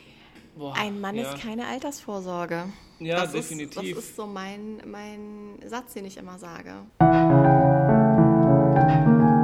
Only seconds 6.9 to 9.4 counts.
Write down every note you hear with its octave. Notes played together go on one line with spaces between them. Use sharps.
E3 F#5
C#3
G5
C#3
A3
E3
C#3
D#3 G5
A#3
G#5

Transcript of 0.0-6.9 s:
Boah, Ein Mann ja. ist keine Altersvorsorge. Ja, das definitiv. Ist, das ist so mein, mein Satz, den ich immer sage.